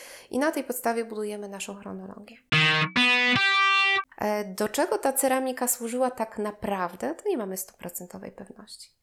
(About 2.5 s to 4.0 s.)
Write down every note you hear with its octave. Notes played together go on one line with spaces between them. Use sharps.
D#3
B3
G4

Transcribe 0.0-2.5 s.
I na tej podstawie budujemy naszą chronologię.